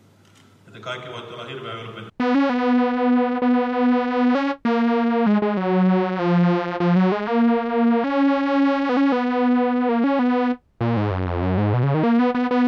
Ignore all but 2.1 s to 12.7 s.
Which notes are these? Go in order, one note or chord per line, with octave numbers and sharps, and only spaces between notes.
B3
C#4
B3
B3
C#4
A#3
G#3
G#3
F#3
F3
F3
F#3
G#3
A#3
C#4
B3
C#4
B3
A#3
C#4
B3
A#2
G#2
F#2
F2
F#2
G#2
B2
C#3
D#3
A#3
B3
B3
B3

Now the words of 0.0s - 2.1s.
Että kaikki voitte olla hirveän ylpeitä